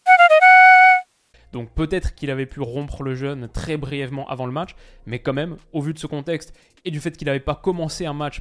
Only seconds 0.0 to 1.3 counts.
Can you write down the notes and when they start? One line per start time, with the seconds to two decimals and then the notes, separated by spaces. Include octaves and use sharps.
0.07 F#5
0.18 F5
0.30 D#5
0.41 F#5